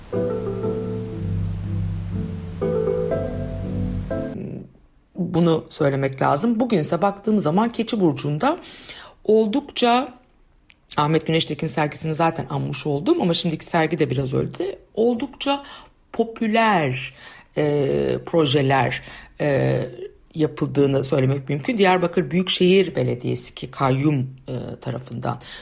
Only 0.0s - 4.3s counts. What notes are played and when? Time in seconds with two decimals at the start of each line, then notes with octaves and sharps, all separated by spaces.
0.13 A2 F#3 B3 E4 G4 B4
0.30 A4
0.46 G4
0.63 A2 F#3 B3 E4 A4
1.13 G1 G2 E3
1.62 G1 G2 E3
2.13 F#2 E3 A3
2.62 F#2 E3 A3 G4 B4
2.75 A4
2.87 G4 B4
3.11 G1 F#2 D3 F#3 B3 C5 E5
3.60 G1 F#2 D3 F#3 B3
4.11 D3 A3 C4 E4 C5 E5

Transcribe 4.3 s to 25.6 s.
bunu söylemek lazım. Bugün ise baktığım zaman Keçi Burcu'nda oldukça Ahmet Güneştekin sergisini zaten anmış oldum ama şimdiki sergi de biraz öldü. Oldukça popüler e, projeler e, yapıldığını söylemek mümkün. Diyarbakır Büyükşehir Belediyesi ki kayyum e, tarafından